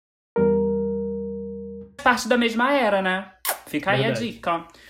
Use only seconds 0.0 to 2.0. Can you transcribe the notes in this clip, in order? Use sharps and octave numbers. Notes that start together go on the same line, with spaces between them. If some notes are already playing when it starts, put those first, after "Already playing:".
E2 G3 A#4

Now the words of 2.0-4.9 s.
parte da mesma era, né? Fica aí Verdade. a dica.